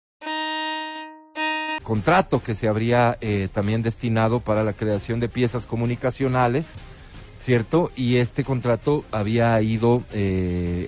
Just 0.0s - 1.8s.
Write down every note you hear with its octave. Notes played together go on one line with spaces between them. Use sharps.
D#4
D#4